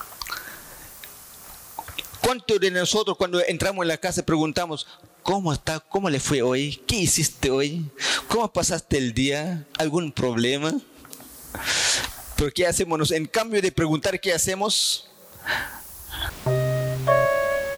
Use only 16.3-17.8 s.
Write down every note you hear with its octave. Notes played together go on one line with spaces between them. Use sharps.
C3 D#5
C#5 D5 E5 C#6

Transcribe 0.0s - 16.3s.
¿Cuántos de nosotros cuando entramos en la casa preguntamos, ¿cómo está? ¿Cómo le fue hoy? ¿Qué hiciste hoy? ¿Cómo pasaste el día? ¿Algún problema? Pero ¿qué hacemos? En cambio de preguntar qué hacemos,